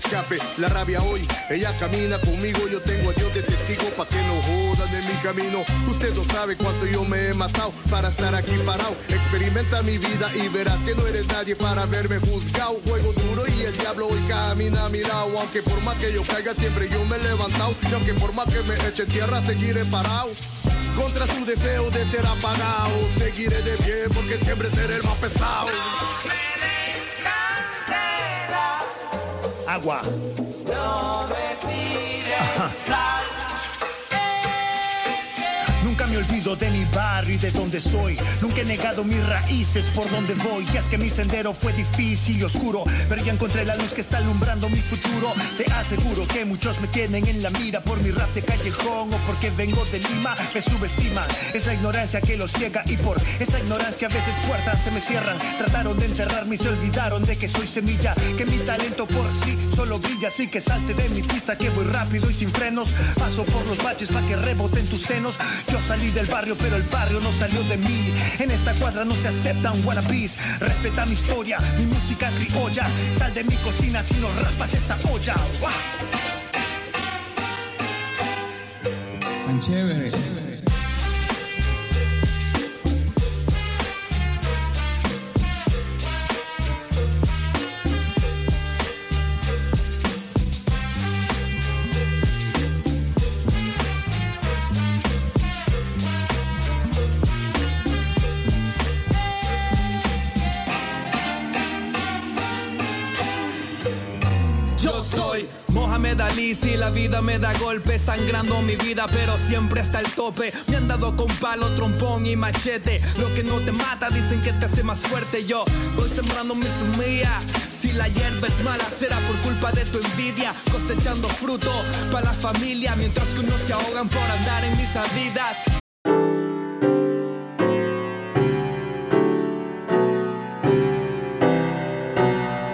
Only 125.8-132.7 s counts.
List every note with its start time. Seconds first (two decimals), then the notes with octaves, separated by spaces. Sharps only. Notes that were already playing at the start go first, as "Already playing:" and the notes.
126.05 E3 G3 D4 A4
126.81 D3 G3 C4 G4
127.59 A2 F#3 C4
128.35 D2 C3 G3
129.11 D3 F#3 A3 E4 G4
129.88 B2 F#3 A3
130.63 D2 C3 G3
131.41 C2 C3 E3
132.16 C2 B2 F#3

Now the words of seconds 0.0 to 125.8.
escape, la rabia hoy, ella camina conmigo, yo tengo a Dios de testigo pa' que no jodan en mi camino, usted no sabe cuánto yo me he matado para estar aquí parado, experimenta mi vida y verás que no eres nadie para verme juzgado, juego duro y el diablo hoy camina a mi aunque por más que yo caiga siempre yo me he levantado y aunque por más que me eche tierra seguiré parado. Contra su deseo de ser apagado, seguiré de pie porque siempre seré el más pesado. Agua. No me tires me olvido de mi barrio y de donde soy. Nunca he negado mis raíces por donde voy. Y es que mi sendero fue difícil y oscuro. Pero ya encontré la luz que está alumbrando mi futuro. Te aseguro que muchos me tienen en la mira por mi rap de callejón o porque vengo de Lima. Me subestiman. Es la ignorancia que los ciega. Y por esa ignorancia a veces puertas se me cierran. Trataron de enterrarme y se olvidaron de que soy semilla. Que mi talento por sí solo brilla. Así que salte de mi pista que voy rápido y sin frenos. Paso por los baches para que reboten tus senos. Yo salí del barrio, pero el barrio no salió de mí. En esta cuadra no se aceptan wannabes. Respeta mi historia, mi música criolla. Sal de mi cocina si no raspas esa olla. Tan chévere. Si la vida me da golpes, sangrando mi vida, pero siempre hasta el tope. Me han dado con palo, trompón y machete. Lo que no te mata, dicen que te hace más fuerte. Yo voy sembrando mi semilla. Si la hierba es mala, será por culpa de tu envidia. Cosechando fruto para la familia, mientras que unos se ahogan por andar en mis salidas.